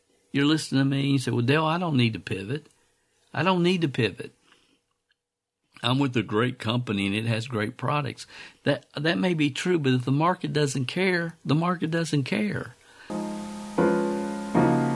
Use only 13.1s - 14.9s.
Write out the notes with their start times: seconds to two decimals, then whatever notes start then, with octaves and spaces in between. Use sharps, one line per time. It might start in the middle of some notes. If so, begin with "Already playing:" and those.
Already playing: F3 G#3 D#4 G#4
13.78 F3 G#3 C#4 F4 B4
14.54 C#3 F3 A#3 D#4 F#4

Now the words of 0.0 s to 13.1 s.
you're listening to me and you say, well, Dale, I don't need to pivot. I don't need to pivot. I'm with a great company and it has great products. That, that may be true, but if the market doesn't care, the market doesn't care.